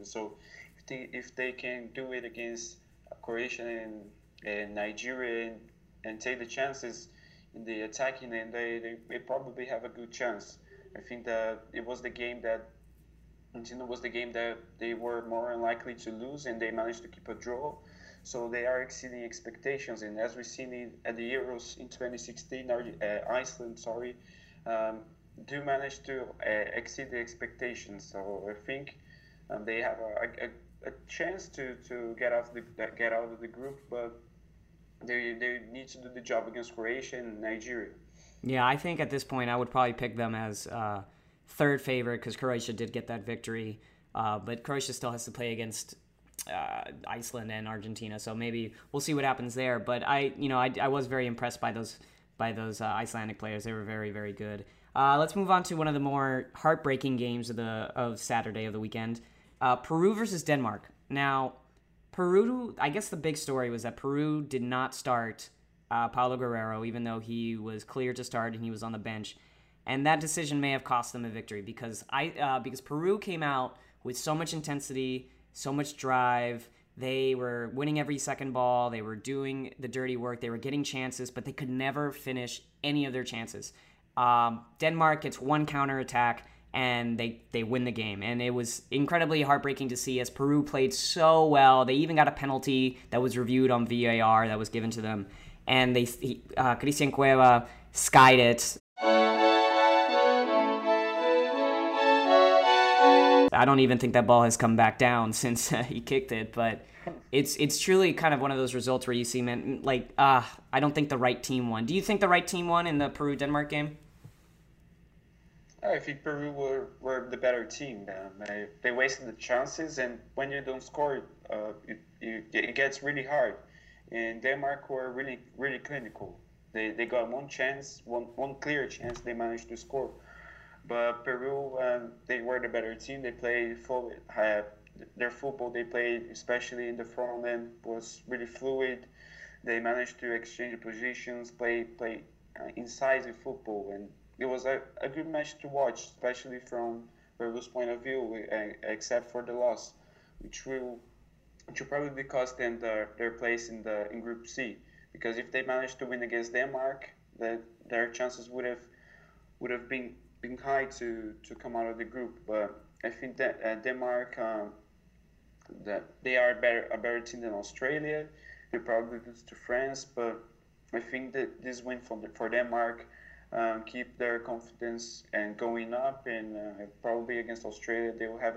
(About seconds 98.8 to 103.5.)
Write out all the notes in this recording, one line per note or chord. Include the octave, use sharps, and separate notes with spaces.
A3 E4 A4 C#5 F#5
E4 A4 C#5 F#5 A5
E4 C#5 F#5 A5
B3 A4 C#5 F#5
A3 C#4 E4 A4
E4 A4 E5 A5
B3 E4 B4 A5
C#4 E4 A4
C#4 A4 C#5 A5
F#4 C#5 E5
F#4 B4 F#5 A5
C#4 F#4 B4 A5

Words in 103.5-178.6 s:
I don't even think that ball has come back down since uh, he kicked it, but. It's it's truly kind of one of those results where you see, man, like, ah, uh, I don't think the right team won. Do you think the right team won in the Peru Denmark game? I think Peru were, were the better team. Um, they, they wasted the chances, and when you don't score, uh, it, it, it, gets really hard. And Denmark were really really clinical. They, they got one chance, one, one clear chance, they managed to score. But Peru, um, they were the better team. They played full, uh, their football they played, especially in the front end, was really fluid. They managed to exchange positions, play play uh, incisive football, and it was a, a good match to watch, especially from Peru's point of view, except for the loss, which will which will probably cost them their, their place in the in Group C. Because if they managed to win against Denmark, that their chances would have would have been been high to, to come out of the group. But I think that uh, Denmark, um, that they are better a better team than Australia. They probably lose to France, but I think that this win for for Denmark um, keep their confidence and going up, and uh, probably against Australia they will have